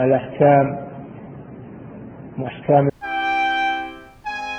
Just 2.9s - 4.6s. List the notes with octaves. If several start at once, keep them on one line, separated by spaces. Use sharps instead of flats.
C4 E4 G4 G5
G#3 C4 G#5